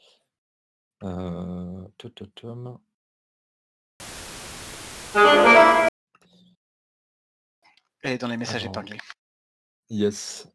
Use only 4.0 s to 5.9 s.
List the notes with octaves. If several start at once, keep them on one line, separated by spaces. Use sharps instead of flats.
G#3
D4
F3
A#3
E4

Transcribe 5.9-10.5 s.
Elle est dans les messages Alors. épinglés. Yes.